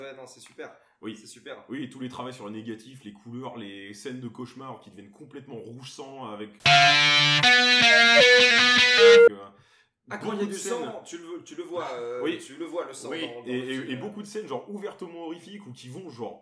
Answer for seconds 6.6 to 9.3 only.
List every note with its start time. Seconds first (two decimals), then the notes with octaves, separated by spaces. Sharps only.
6.66 D3 F5
7.43 B3 F#5
7.81 A#3 F5
7.90 D#5
7.98 F5
8.15 D5
8.20 B3 B4
8.40 B3
8.51 A#3
8.58 B3
8.78 B3
8.97 G#3 A#4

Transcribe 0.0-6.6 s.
Ouais, non, c'est super. Oui. C'est super. Oui, et tous les travaux sur le négatif, les couleurs, les scènes de cauchemar qui deviennent complètement rouge sang avec.